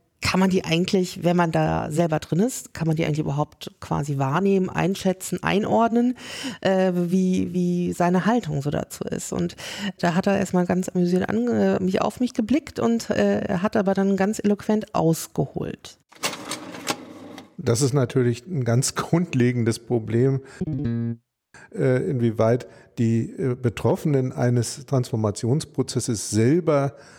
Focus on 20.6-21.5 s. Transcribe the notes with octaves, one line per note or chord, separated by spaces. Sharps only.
F#3
D#3
C3
D3
A#2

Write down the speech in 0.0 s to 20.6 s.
kann man die eigentlich, wenn man da selber drin ist, kann man die eigentlich überhaupt quasi wahrnehmen, einschätzen, einordnen, äh, wie, wie seine Haltung so dazu ist. Und da hat er erstmal ganz amüsiert an, äh, mich auf mich geblickt und äh, hat aber dann ganz eloquent ausgeholt. Das ist natürlich ein ganz grundlegendes Problem,